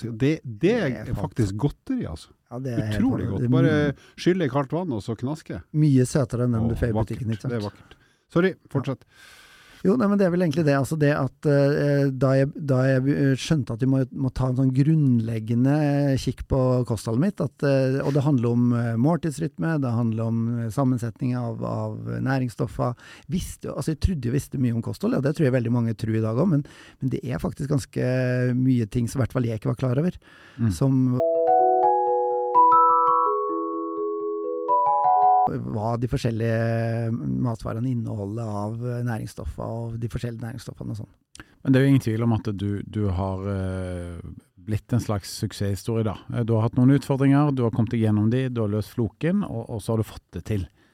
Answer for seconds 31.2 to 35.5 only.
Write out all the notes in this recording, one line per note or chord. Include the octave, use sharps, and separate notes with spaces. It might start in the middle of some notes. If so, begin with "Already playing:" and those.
Already playing: E4 B4 E5
B4
F#5
F#4
B4 G#5
B4
B4
E4 B5
E6
B4
D6
B4
C#6
G#4
E4
E4
G#4
G#4
B4
D5 B5
G#5
D5
F#5
G#4
F#5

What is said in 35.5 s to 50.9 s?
hva de forskjellige matvarene inneholder av eh, næringsstoffer, og de forskjellige næringsstoffene og sånn. Men det er jo ingen tvil om at du, du har eh, blitt en slags suksesshistorie, da. Eh, Du har hatt noen utfordringer, du har kommet deg gjennom de, du har løst floken, og, og så har du fått det til.